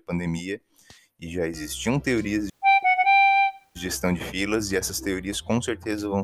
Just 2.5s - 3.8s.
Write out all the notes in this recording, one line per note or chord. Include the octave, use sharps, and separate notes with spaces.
G5
F#5
F#5
G5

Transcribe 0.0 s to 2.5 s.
pandemia e já existiam teorias